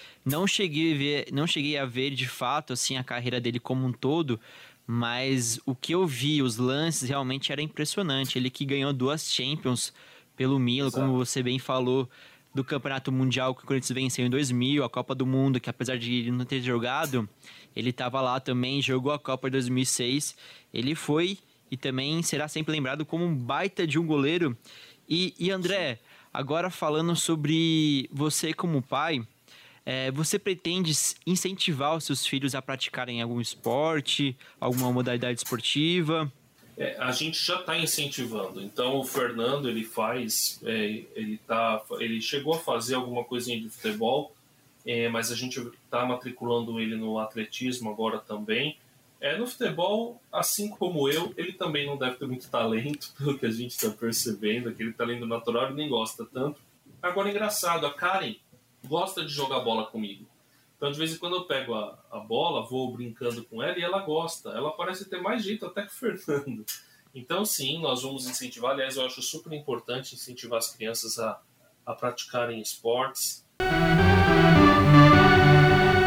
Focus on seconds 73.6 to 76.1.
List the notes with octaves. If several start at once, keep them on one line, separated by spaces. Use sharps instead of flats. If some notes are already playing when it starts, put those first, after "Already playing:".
Already playing: F#4
E3
F#2 G4
G4
E3
F#4
G2 D4
D3
D4
G2 F#4
D3
G2